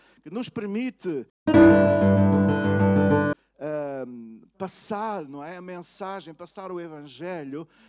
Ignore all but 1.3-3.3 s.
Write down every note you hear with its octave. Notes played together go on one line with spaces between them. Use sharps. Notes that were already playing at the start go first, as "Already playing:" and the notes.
D#4
G2 D4 E4
D3
D3
G2
G2
D3
D3
G2
G2
D3
D3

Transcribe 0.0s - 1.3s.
que nos permite